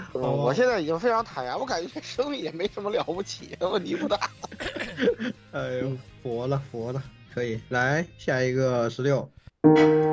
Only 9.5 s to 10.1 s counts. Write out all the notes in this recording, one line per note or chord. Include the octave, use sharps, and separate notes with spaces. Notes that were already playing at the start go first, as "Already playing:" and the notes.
D#3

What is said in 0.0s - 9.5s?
我我现在已经非常坦然，我感觉生命也没什么了不起， 问题不大。哎呦，佛了佛了，可以来下一个十六